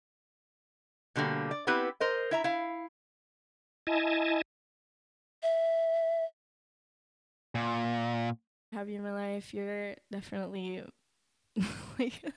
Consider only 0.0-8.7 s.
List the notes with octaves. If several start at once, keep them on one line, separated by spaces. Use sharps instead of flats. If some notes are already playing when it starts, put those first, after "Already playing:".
B2 D3 G3 A#3
D5
B3 C4 E4 G4 B4
A#4 C5 D#5
E4 E5 A#5
E4 F5
E4 D#5 G#5 A5
E5
A#2